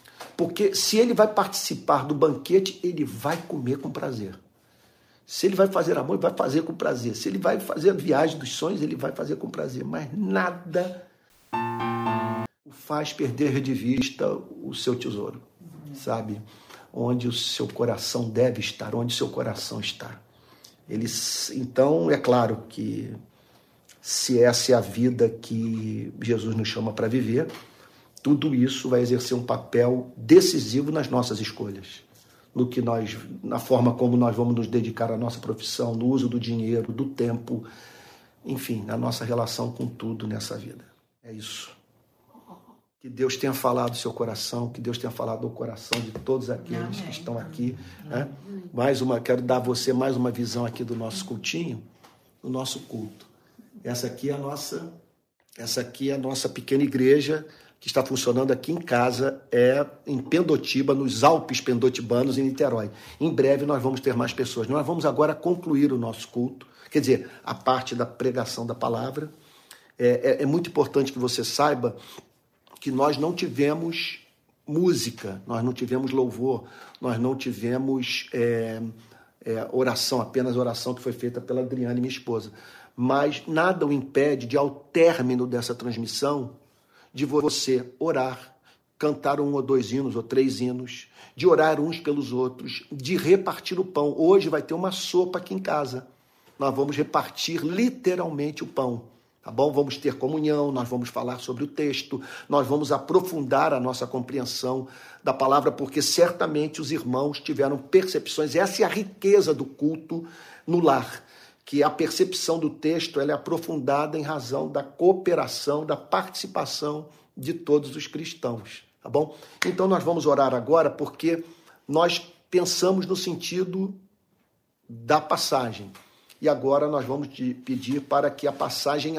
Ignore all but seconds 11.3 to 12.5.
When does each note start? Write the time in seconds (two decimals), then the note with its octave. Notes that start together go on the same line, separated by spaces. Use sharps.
11.53 A#2 A5
11.80 A#2 G5
12.06 A2 A5